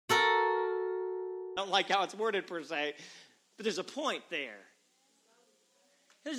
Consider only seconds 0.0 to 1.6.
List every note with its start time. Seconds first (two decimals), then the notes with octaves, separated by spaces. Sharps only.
0.09 F#4 A4 A#4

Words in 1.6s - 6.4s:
don't like how it's worded per se, but there's a point there. There's